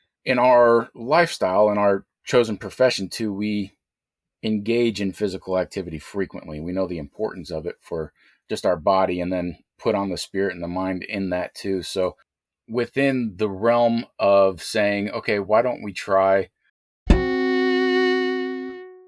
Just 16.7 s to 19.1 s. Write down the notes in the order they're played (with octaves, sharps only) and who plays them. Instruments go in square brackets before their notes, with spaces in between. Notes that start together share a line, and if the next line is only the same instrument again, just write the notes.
[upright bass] C4 [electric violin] F#4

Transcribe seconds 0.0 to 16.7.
In our lifestyle and our chosen profession, too, we engage in physical activity frequently. We know the importance of it for just our body and then put on the spirit and the mind in that too. So, within the realm of saying, okay, why don't we try